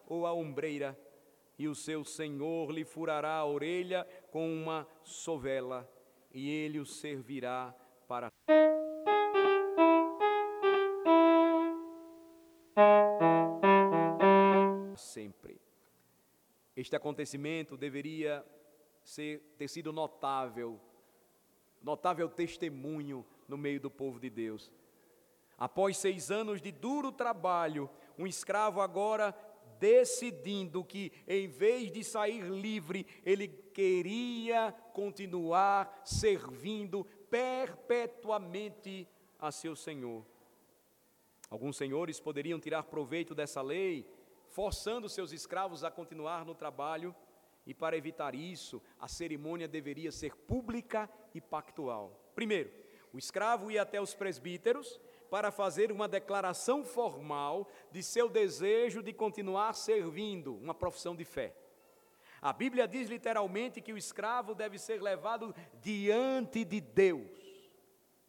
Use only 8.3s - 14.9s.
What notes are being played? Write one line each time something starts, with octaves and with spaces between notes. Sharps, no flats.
D#4
G#4
G4
E4
G#4
G4
E4
G#3
E3
G3
E3
G3